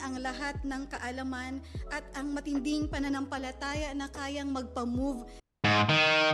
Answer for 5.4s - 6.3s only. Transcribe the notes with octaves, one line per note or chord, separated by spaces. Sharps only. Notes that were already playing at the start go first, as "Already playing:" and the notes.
G#2
D#3